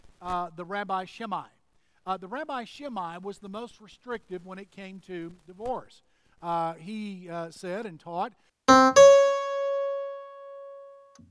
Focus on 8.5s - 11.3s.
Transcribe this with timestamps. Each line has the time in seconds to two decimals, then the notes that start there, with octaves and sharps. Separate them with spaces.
8.69 C4
8.96 C#5